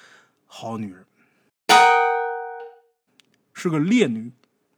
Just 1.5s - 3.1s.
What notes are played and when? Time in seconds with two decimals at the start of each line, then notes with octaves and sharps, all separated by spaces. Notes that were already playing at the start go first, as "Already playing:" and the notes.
1.69 A#4 F#5 G5 D#6